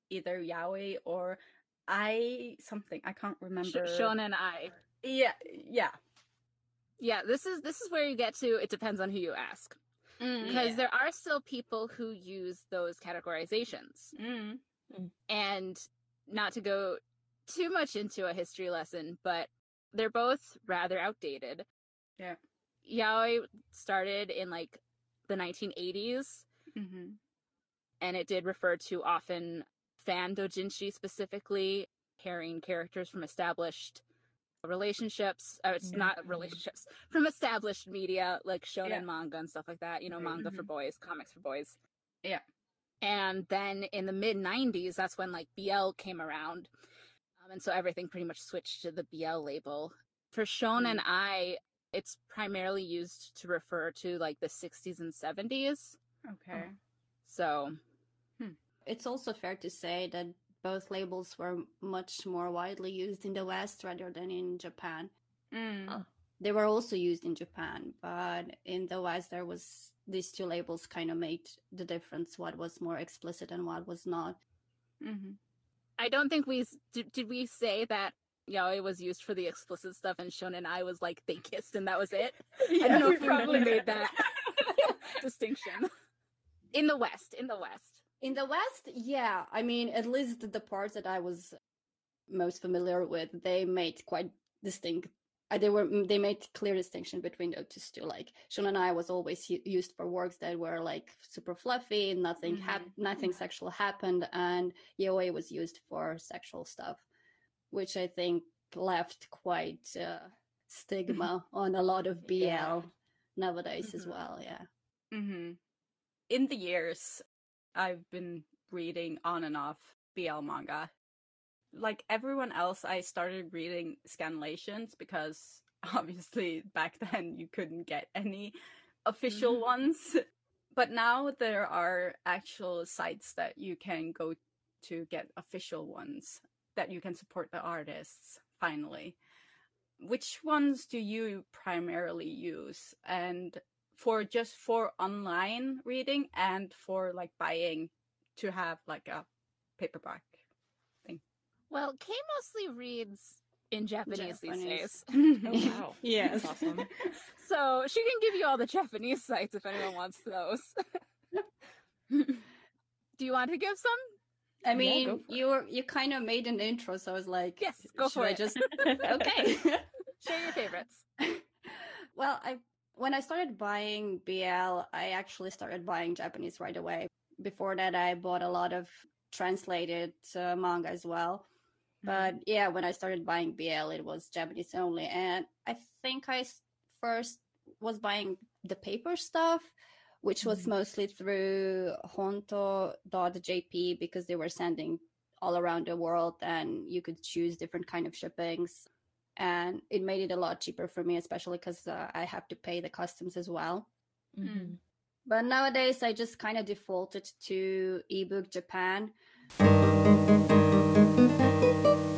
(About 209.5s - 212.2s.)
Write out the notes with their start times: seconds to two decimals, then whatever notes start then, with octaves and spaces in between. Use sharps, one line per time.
209.59 G2 G#3
209.64 D#3
209.82 G3
210.05 G#3
210.28 G#3
210.49 G2 D#3 G#3
210.72 G3
210.95 G#3
211.17 B3
211.29 D4
211.39 G2 D#3 C4
211.62 B4
211.85 D5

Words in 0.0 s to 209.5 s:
either yaoi or I something I can't remember. Sh- shonen ai. Yeah, yeah, yeah. This is this is where you get to. It depends on who you ask mm, because yeah. there are still people who use those categorizations. Mm. And not to go too much into a history lesson, but they're both rather outdated. Yeah. Yaoi started in like the 1980s. Mm-hmm. And it did refer to often fan dojinshi specifically, pairing characters from established relationships uh, it's yeah. not relationships from established media like shonen yeah. manga and stuff like that you know manga mm-hmm. for boys comics for boys yeah and then in the mid 90s that's when like bl came around um, and so everything pretty much switched to the bl label for shonen mm. ai it's primarily used to refer to like the 60s and 70s okay so hmm. it's also fair to say that both labels were much more widely used in the West rather than in Japan. Mm. They were also used in Japan, but in the West, there was these two labels kind of made the difference what was more explicit and what was not. Mm-hmm. I don't think we did, did. We say that yaoi was used for the explicit stuff, and Shonen Ai was like they kissed and that was it. yeah, I don't know if we probably made that distinction in the West. In the West. In the West, yeah. I mean, at least the parts that I was most familiar with, they made quite distinct. Uh, they were they made clear distinction between the two. Like Shonen Ai was always used for works that were like super fluffy, nothing mm-hmm. hap- nothing mm-hmm. sexual happened, and yaoi was used for sexual stuff, which I think left quite uh, stigma on a lot of BL yeah. nowadays mm-hmm. as well. Yeah. Mm-hmm. In the years I've been reading on and off BL manga. Like everyone else, I started reading scanlations because obviously back then you couldn't get any official mm-hmm. ones. But now there are actual sites that you can go to get official ones that you can support the artists finally. Which ones do you primarily use? And for just for online reading and for like buying to have like a paperback thing. Well, Kay mostly reads in Japanese, Japanese. these days. oh wow. yes. That's awesome. so she can give you all the Japanese sites if anyone wants those. Do you want to give some? I mean, yeah, you were you kind of made an intro, so I was like, yes, go for I it. Just okay. Share your favorites. well, I when I started buying BL, I actually started buying Japanese right away. Before that, I bought a lot of translated uh, manga as well. Mm-hmm. But yeah, when I started buying BL, it was Japanese only. And I think I first was buying the paper stuff, which was mm-hmm. mostly through honto.jp because they were sending all around the world and you could choose different kind of shippings and it made it a lot cheaper for me, especially because uh, I have to pay the customs as well. Mm-hmm. But nowadays, I just kind of defaulted to ebook Japan